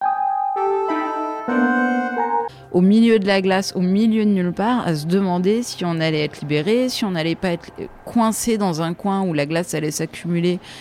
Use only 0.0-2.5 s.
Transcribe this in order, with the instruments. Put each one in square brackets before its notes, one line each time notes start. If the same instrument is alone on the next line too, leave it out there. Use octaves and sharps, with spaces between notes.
[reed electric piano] G5 G#5 D#6
[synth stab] G4 [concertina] A4
[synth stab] D#4 G5 B5 [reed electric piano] E5
[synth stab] A#3 D4 [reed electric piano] B3 [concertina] C5 F#5
[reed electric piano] A#4 G#5 A#5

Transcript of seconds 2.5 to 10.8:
au milieu de la glace, au milieu de nulle part, à se demander si on allait être libéré, si on n'allait pas être coincé dans un coin où la glace allait s'accumuler